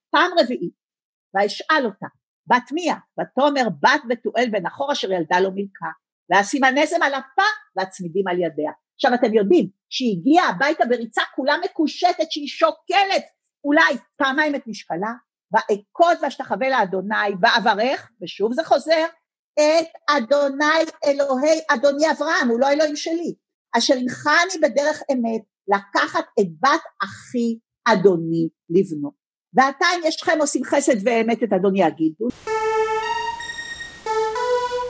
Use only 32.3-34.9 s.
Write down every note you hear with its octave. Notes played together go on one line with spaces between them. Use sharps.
A4
A#5
A#6
A4
B4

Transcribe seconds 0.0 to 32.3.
פעם רביעית, ואשאל אותה, בת מיה, ותאמר בת בתואל בן אחור אשר ילדה לו מלכה, ואשימה נזם על אפה והצמידים על ידיה. עכשיו אתם יודעים שהיא הגיעה הביתה בריצה כולה מקושטת שהיא שוקלת אולי פעמיים את משקלה, ואכות ואשתחווה לאדוני ואברך, ושוב זה חוזר, את אדוני אלוהי אדוני אברהם, הוא לא אלוהים שלי, אשר הנחני בדרך אמת לקחת את בת אחי אדוני לבנו. ועתה אם ישכם עושים חסד ואמת את אדוני יגידו